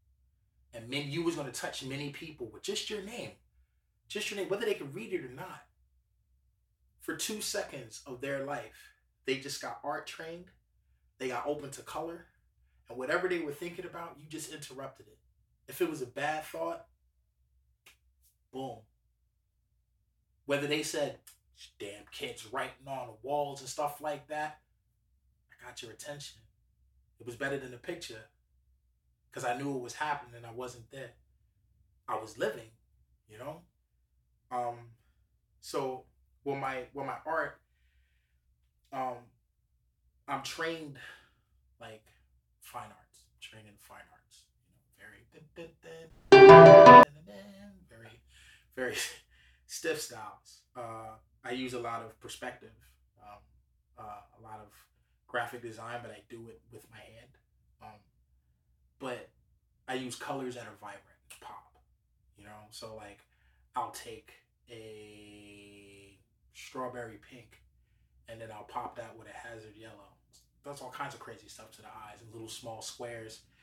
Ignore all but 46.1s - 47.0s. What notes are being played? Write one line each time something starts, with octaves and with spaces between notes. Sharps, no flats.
G4
E3
D5
B3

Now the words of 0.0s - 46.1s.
And you was going to touch many people with just your name, just your name, whether they could read it or not. For two seconds of their life, they just got art trained, they got open to color, and whatever they were thinking about, you just interrupted it. If it was a bad thought, boom. Whether they said, damn kids writing on the walls and stuff like that. I got your attention. It was better than the picture because I knew it was happening and I wasn't there. I was living, you know. Um, so with my with my art, um, I'm trained like fine arts. I'm trained in fine arts. You know, very